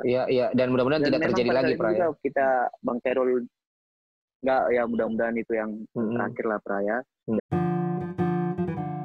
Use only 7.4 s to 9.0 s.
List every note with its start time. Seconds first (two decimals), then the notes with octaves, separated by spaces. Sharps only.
7.51 D3 F3
8.01 F3
8.18 D3 F3
8.58 F3
8.67 E3
8.76 D3 F3